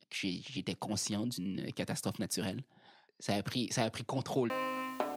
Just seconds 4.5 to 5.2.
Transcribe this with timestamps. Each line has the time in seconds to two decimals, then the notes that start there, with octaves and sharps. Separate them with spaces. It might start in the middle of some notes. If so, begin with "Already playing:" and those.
Already playing: D#3 C4
5.00 D3